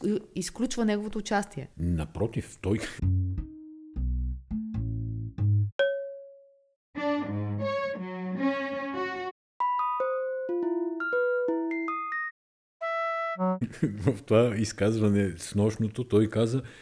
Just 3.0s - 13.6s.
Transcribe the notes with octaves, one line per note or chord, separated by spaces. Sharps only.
F#2
D#4
B1
A3
A1
G#2
C#5
D4
G#2
C#5
F#3
C#4
F#4
B5
D#6
C5
F4
E4
F6
B4
E4
C7
D#6
A#6
E5
F#3